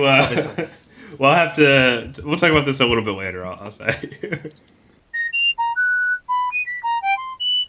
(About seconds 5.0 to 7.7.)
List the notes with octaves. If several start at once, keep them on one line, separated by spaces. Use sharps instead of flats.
A#6
F7
A#5
F#6
B5
D#7
B6
A#5
G5
C6
F#7